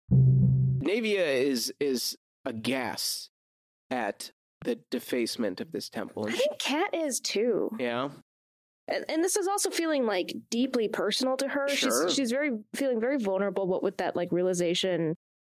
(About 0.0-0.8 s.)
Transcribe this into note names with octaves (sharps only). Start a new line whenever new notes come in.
C3 F#3
F#3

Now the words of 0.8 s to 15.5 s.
Navia is is aghast at the defacement of this temple. I think Kat is too. yeah, And, and this is also feeling like deeply personal to her. Sure. She's she's very feeling very vulnerable, but with that like realization